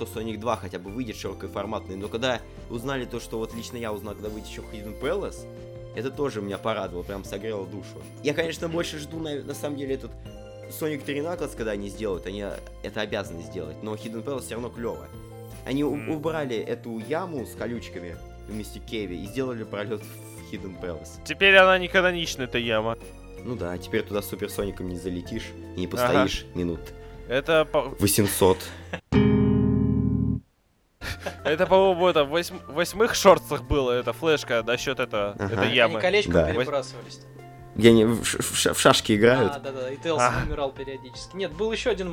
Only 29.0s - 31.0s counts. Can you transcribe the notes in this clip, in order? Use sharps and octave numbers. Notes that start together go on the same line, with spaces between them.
D#1 C3 G#3